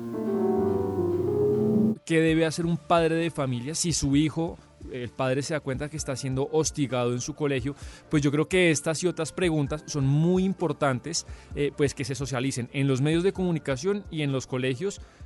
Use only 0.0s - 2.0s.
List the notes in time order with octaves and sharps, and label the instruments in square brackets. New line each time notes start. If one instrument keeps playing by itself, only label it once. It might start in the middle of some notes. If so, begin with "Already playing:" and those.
Already playing: [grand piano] A#2
[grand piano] A3 [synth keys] D#4
[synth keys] G4
[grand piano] F#3
[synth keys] F#4
[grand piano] G2
G2
[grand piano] F3 [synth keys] F4
[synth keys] F#4
[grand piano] C3
[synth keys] G#4
[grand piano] A2 [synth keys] D#4
[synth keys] A3
[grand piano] E3 [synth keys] A3
[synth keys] G3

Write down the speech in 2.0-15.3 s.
¿Qué debe hacer un padre de familia si su hijo, el padre se da cuenta que está siendo hostigado en su colegio? Pues yo creo que estas y otras preguntas son muy importantes, eh, pues que se socialicen en los medios de comunicación y en los colegios